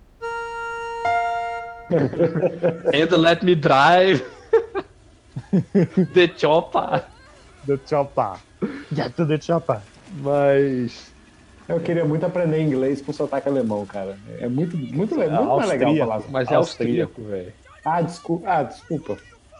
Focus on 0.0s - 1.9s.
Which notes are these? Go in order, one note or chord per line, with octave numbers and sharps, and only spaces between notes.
A#4 F6
F5